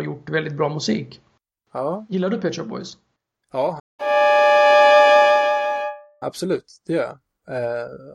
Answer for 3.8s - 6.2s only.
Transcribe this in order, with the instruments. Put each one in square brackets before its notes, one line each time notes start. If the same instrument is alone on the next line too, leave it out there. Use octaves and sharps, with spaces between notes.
[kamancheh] D5 G#5